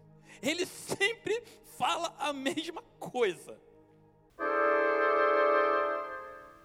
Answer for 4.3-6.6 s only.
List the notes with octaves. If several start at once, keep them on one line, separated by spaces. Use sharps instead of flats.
D4 E4 G#4 A4 C5 D5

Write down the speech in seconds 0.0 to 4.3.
Ele sempre fala a mesma coisa.